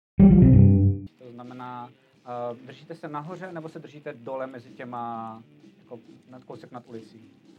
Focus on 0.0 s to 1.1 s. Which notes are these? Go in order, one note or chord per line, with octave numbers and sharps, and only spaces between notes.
G3
F3
C3
G2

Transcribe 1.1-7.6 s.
To znamená, uh, držíte se nahoře nebo se držíte dole mezi těma, jako nad kousek nad ulicí.